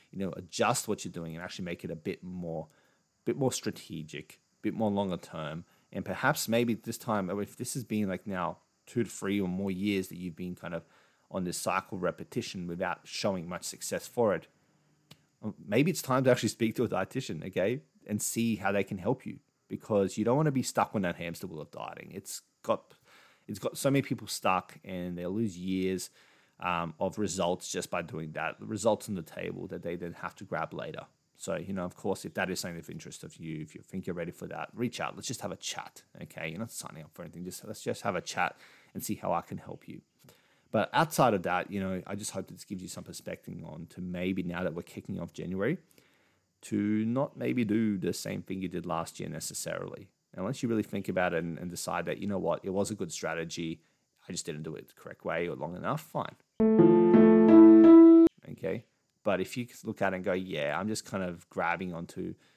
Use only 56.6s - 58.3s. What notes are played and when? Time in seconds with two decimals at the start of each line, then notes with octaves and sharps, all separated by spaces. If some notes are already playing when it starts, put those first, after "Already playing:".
Already playing: A3
56.79 F3
57.14 A3
57.48 E4
57.84 E4